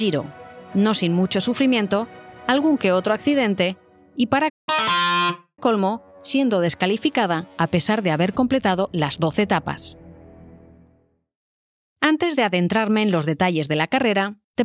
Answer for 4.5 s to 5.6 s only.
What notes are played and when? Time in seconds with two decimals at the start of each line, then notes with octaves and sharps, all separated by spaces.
4.69 D#4
4.78 A3
4.88 F3